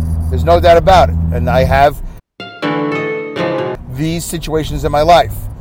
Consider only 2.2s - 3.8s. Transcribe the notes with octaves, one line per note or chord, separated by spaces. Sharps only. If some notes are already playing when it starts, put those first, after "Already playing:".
F5
D3 E3 A3 E4
A4 D#5
C#3 E3 F3 G#3
B2